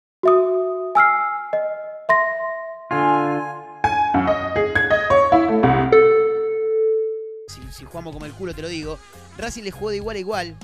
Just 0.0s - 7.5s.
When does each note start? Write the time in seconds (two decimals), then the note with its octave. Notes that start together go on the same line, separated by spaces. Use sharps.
0.23 F#4 E5 D#6
0.95 G#5 E6 F6 C7
1.53 D#5
2.09 E5 C6 A#6
2.91 D3 F4 G#5
3.84 G#5
4.14 F#2
4.27 D#5
4.56 G#4
4.76 G#6
4.90 D#5
5.10 C#5
5.32 E4
5.48 A3
5.63 C2
5.92 A4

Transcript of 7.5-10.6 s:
si, si jugamos como el culo te lo digo. Racing le jugó de igual a igual